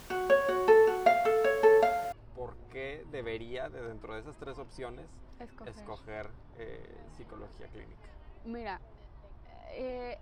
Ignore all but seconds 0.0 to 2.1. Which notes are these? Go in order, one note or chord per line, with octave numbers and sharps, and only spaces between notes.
F#4
C#5
F#4
A4
F#4
F5
A4
C#5
A4
F5